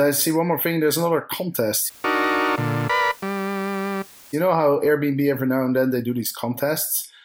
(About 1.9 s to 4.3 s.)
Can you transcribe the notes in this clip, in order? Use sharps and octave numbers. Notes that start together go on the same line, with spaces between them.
D4 D#4 F#4 A#4
A#2 D3
A#4 B4 D5 B5
G3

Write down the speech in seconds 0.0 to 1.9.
I see one more thing. There's another contest.